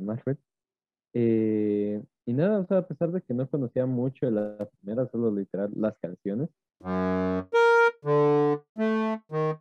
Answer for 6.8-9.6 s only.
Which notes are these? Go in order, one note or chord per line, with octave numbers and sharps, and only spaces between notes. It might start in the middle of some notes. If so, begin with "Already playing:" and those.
F#2
A#4
D3
A3
D#3